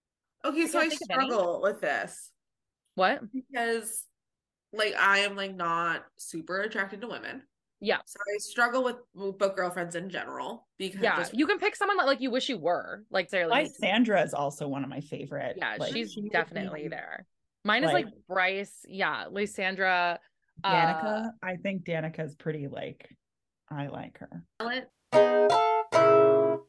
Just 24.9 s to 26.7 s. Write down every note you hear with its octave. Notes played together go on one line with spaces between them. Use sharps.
B3 D#4 G#4 C5
A4 B4 F5
A#2 C#3 E4